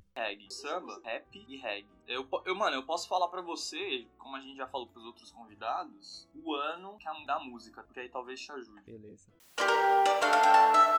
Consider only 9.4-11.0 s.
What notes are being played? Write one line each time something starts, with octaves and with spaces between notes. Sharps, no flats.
A#3 E4 G4 D5
A#4
D5
A3 D4 A4 F5
F5
G5
A5
E5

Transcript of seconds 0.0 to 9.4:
Reggae, samba, rap e reggae. Eu, eu, mano, eu posso falar pra você, como a gente já falou pros outros convidados, o ano que a, da música, porque aí talvez te ajude. Beleza.